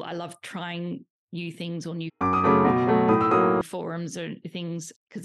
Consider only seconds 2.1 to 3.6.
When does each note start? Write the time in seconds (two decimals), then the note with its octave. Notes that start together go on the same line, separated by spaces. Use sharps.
2.21 F#2 D6
2.33 D#6
2.44 C#3 F#3 A3 D6
2.65 B2
2.87 F#3 A3
3.08 A2 D#6
3.21 E6
3.31 F#3 A#3 D#6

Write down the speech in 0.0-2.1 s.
I love trying new things or new